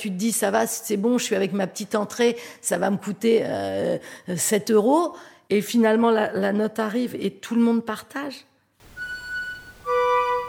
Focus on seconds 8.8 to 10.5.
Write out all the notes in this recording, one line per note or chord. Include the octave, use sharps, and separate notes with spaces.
F#6
B4 D6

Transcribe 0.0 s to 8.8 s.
tu te dis, ça va, c'est bon, je suis avec ma petite entrée, ça va me coûter euh, 7 euros. Et finalement, la, la, note arrive et tout le monde partage.